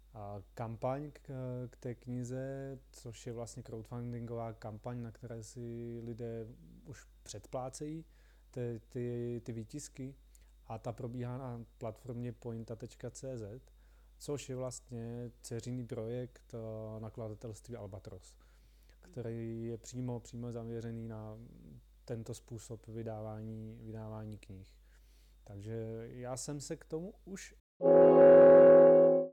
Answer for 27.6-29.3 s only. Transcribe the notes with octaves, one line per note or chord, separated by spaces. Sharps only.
E3 C4 F#4 G#4 C#5